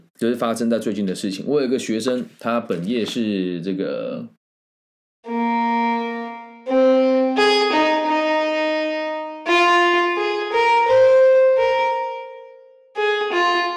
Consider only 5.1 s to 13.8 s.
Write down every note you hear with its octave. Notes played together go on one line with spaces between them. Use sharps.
A#3
C4
G#4
D#4
D#4
F4
G#4
A#4
C5
A#4
G#4
F4